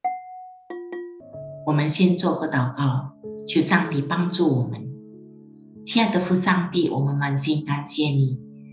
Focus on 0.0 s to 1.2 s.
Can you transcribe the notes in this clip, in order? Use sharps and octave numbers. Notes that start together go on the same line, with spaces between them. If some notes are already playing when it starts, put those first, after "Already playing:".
F#5
F4
F4